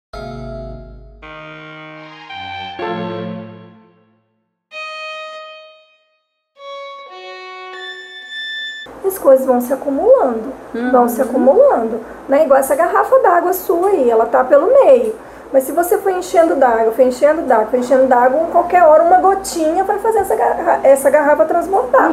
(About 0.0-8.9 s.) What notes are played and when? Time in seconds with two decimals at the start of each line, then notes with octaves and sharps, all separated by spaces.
0.13 G#1 C3 G#3 A#3 F#4 E5 F5
1.23 D#3
1.91 G#5 A#5 C6
2.30 F#2 G5 A5
2.79 A2 F3 A3 F4 A4 C#5
4.72 D#5
6.59 C#5
7.10 F#4
7.76 A6
8.25 A6